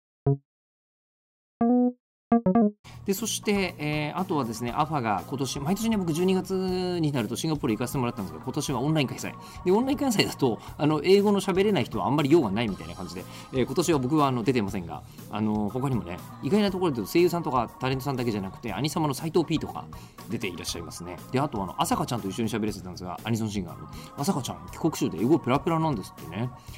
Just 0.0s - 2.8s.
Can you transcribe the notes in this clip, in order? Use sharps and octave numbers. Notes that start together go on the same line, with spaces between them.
C#3
A#3
B3
A#3
F#3
A#3
G#3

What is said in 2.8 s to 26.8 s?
でそして、えーあとはですねアファが今年毎年ね僕12月になるとシンガポール行かせてもらったんですが今年はオンライン開催。でオンライン開催だとあの英語の喋れない人はあんまり用がないみたいな感じで、えー今年は僕はあの出てませんがあの他にもね意外なところで声優さんとかタレントさんだけじゃなくて兄様の斎藤 P とか 出ていらっしゃいますね。であとあの朝香ちゃんと一緒に喋らせてたんですがアニソンシンガーの朝香ちゃん帰国集で英語ペラペラなんですってね。